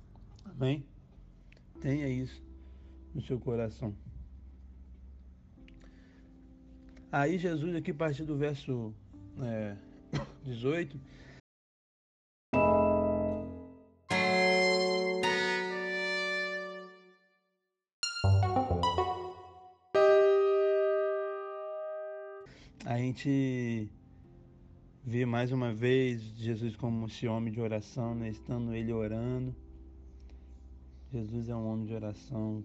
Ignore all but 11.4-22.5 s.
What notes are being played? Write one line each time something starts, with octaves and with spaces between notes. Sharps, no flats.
F1 G#4 D#5 E5 B5 E7
F#3 A3 C6
B3 A#5
D5
F6
G2
F#4
C4
F2
B5
F#4
G4 D#5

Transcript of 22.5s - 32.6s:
a gente vê mais uma vez Jesus como esse homem de oração, né? estando ele orando. Jesus é um homem de oração